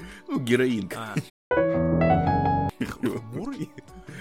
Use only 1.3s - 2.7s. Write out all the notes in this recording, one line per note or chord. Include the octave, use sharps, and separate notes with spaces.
B4
E3 C#5
E2
E1
E5
F#1 F#5
F#1 G#5
G#5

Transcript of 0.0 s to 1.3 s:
ну, героин. А,